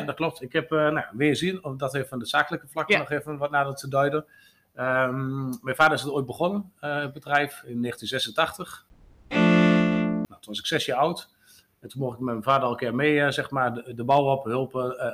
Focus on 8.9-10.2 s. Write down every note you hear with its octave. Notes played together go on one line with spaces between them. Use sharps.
F3 A3 D4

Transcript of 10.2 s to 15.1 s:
Nou, toen was ik zes jaar oud. En toen mocht ik met mijn vader al een keer mee, zeg maar, de, de bouw op, hulpen,